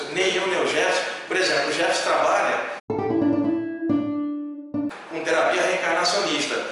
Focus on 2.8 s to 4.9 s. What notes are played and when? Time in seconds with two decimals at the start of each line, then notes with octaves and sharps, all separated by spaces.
2.90 A4
2.98 G4
3.10 E4
3.21 D4
3.33 D4
3.44 E4
3.89 D4
4.74 D4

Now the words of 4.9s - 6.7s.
com terapia reencarnacionista.